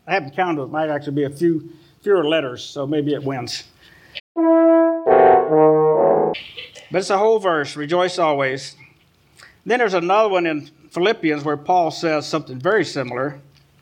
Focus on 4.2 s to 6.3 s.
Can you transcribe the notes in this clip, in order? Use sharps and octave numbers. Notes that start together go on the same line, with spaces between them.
E4
C3 F3 B3 F#4 A4 A#4
D#3
G#1 E2 A2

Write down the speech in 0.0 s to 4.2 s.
I haven't counted, it might actually be a few fewer letters, so maybe it wins.